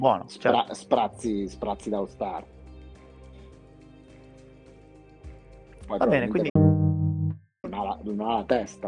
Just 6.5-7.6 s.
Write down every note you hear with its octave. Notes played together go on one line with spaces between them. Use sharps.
G2 D#3